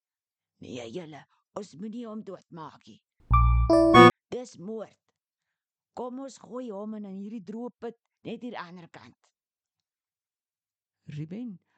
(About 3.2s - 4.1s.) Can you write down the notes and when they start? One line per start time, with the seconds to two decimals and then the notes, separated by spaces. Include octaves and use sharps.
3.31 A#1 D6
3.70 E4 D5
3.94 A#2 F3 B3 C#6